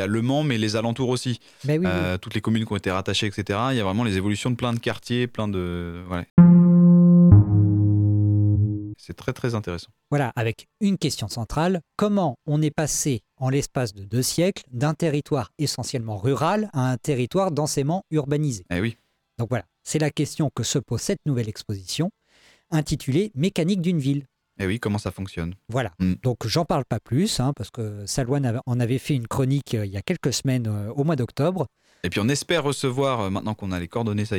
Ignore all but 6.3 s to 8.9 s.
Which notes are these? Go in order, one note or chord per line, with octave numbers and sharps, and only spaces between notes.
F3
G#2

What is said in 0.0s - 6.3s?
a Le Mans, mais les alentours aussi. Mais oui, oui. Euh, toutes les communes qui ont été rattachées, etc. Il y a vraiment les évolutions de plein de quartiers, plein de, ouais,